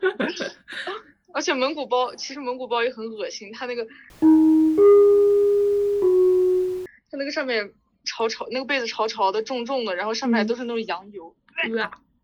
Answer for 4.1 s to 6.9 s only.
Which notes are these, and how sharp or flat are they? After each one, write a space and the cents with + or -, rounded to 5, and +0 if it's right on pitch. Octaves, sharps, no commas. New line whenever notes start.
D#4 +25
G#4 -35
F#4 -15